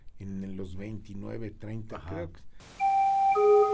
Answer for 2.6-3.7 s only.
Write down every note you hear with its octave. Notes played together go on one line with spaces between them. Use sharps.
G5
G#4